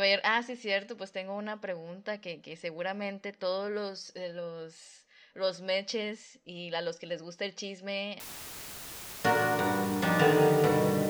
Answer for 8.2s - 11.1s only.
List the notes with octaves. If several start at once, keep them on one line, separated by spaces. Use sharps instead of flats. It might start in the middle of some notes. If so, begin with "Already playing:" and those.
A#2 D4 F#4 A#4
G2
F3 D4 D#4 G4
D3 D#3 B3 G4 B5
G2 B2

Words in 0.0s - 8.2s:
ver, ah, sí, es cierto, pues tengo una pregunta que, que seguramente todos los, eh, los, los meches y a los que les gusta el chisme